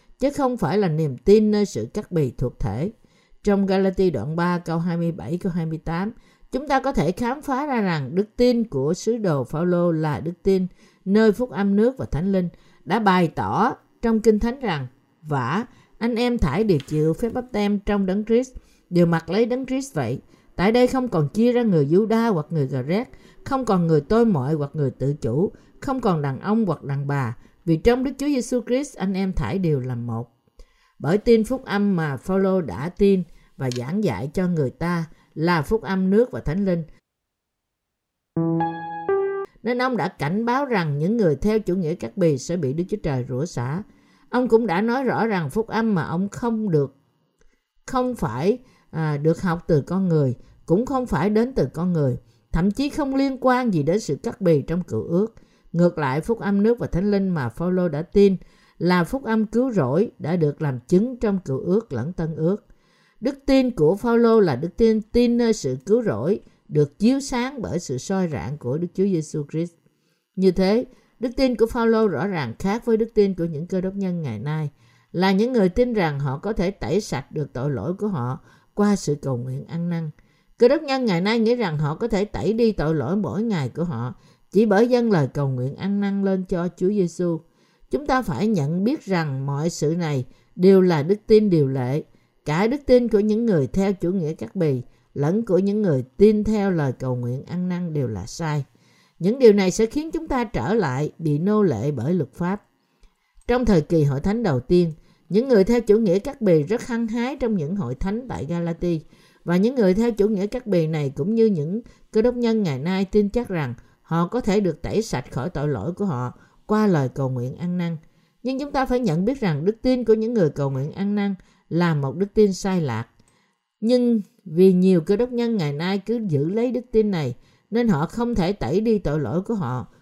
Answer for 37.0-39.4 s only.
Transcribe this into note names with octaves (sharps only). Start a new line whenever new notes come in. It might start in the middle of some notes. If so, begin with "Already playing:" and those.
E3
G#5
G4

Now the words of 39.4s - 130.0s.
nên ông đã cảnh báo rằng những người theo chủ nghĩa cắt bì sẽ bị Đức Chúa Trời rủa xả. Ông cũng đã nói rõ rằng phúc âm mà ông không được không phải à, được học từ con người, cũng không phải đến từ con người, thậm chí không liên quan gì đến sự cắt bì trong cựu ước. Ngược lại, phúc âm nước và thánh linh mà Phaolô đã tin là phúc âm cứu rỗi đã được làm chứng trong cựu ước lẫn tân ước. Đức tin của Phaolô là đức tin tin nơi sự cứu rỗi được chiếu sáng bởi sự soi rạng của Đức Chúa Giêsu Christ. Như thế, đức tin của Phaolô rõ ràng khác với đức tin của những cơ đốc nhân ngày nay, là những người tin rằng họ có thể tẩy sạch được tội lỗi của họ qua sự cầu nguyện ăn năn. Cơ đốc nhân ngày nay nghĩ rằng họ có thể tẩy đi tội lỗi mỗi ngày của họ chỉ bởi dâng lời cầu nguyện ăn năn lên cho Chúa Giêsu. Chúng ta phải nhận biết rằng mọi sự này đều là đức tin điều lệ, cả đức tin của những người theo chủ nghĩa cắt bì lẫn của những người tin theo lời cầu nguyện ăn năn đều là sai. Những điều này sẽ khiến chúng ta trở lại bị nô lệ bởi luật pháp. Trong thời kỳ hội thánh đầu tiên, những người theo chủ nghĩa cắt bì rất hăng hái trong những hội thánh tại Galati và những người theo chủ nghĩa cắt bì này cũng như những cơ đốc nhân ngày nay tin chắc rằng họ có thể được tẩy sạch khỏi tội lỗi của họ qua lời cầu nguyện ăn năn. Nhưng chúng ta phải nhận biết rằng đức tin của những người cầu nguyện ăn năn là một đức tin sai lạc. Nhưng vì nhiều cơ đốc nhân ngày nay cứ giữ lấy đức tin này, nên họ không thể tẩy đi tội lỗi của họ